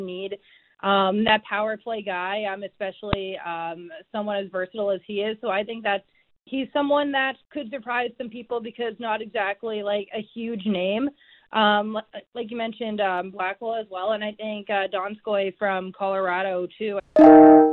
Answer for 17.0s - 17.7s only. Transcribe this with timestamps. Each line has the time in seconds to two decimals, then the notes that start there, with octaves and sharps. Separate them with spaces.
17.16 D#5
17.19 D#4
17.21 E5
17.24 G5
17.26 A#4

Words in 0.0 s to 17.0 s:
of need um, that power play guy, um, especially um, someone as versatile as he is. So I think that he's someone that could surprise some people because not exactly like a huge name. Um, like you mentioned, um, Blackwell as well, and I think uh, Donskoy from Colorado too.